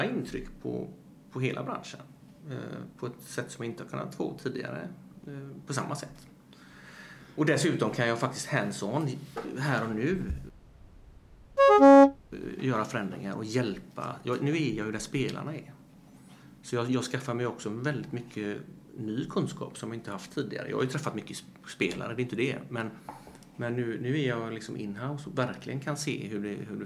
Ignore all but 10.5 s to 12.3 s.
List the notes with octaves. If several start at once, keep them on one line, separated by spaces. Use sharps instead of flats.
C#5
G#4
C#4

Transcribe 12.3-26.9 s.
eh, göra förändringar och hjälpa. Jag, nu är jag ju där spelarna är. Så jag, jag skaffar mig också väldigt mycket ny kunskap som jag inte haft tidigare. Jag har ju träffat mycket spelare, det är inte det. Men, men nu, nu är jag liksom in-house och verkligen kan se hur det, hur det